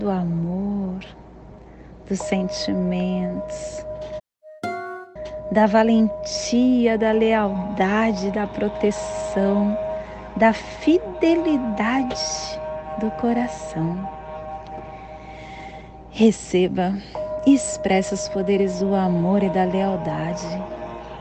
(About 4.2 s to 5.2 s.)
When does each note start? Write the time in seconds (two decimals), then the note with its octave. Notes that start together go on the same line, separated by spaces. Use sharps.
4.43 D#5
4.63 F#4 F5